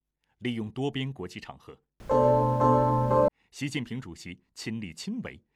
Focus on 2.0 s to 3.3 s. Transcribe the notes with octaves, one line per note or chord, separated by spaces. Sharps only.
B2 A3 D4 A4 C5
B2 A3 D4 A4 C5
G3 D4 A4 C5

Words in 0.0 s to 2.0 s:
利用多边国际场合，